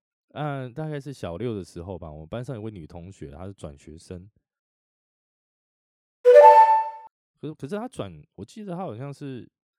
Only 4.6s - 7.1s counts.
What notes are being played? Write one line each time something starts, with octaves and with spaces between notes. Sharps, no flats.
B4
D5
A5